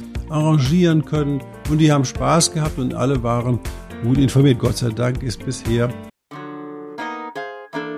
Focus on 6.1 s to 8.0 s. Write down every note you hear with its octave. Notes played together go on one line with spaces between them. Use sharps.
D3 F3 F#3
A#3 B3 D#4 A#4 D#5
G#4 C5 F5
E3 A#3 D4 A4